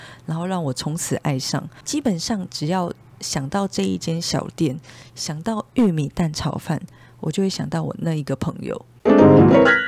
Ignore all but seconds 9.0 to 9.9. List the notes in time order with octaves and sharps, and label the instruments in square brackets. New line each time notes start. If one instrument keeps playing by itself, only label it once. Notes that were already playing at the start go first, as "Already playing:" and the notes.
[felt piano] G#3 A3 C4 D4
G#2 D3 G3 G#3 C4 D#4
C2 A#2 E3 F#3
C4 E4 A#4 B4 C#5
F6 F#6 G#6 A#6 B6